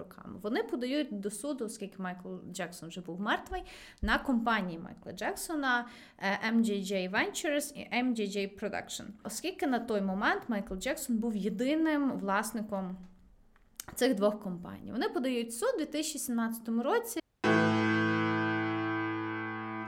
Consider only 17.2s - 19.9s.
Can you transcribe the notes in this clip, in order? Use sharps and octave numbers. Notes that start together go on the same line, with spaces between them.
A2 E3